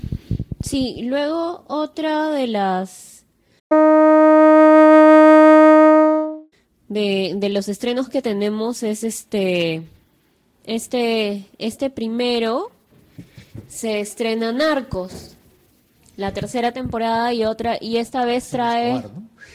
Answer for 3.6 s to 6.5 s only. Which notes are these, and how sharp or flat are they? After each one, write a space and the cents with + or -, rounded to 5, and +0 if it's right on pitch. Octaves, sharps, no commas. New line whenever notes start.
D#4 -5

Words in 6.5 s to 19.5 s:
de, de los estrenos que tenemos es este este este primero se estrena Narcos la tercera temporada y otra y esta vez trae Escobar, ¿no?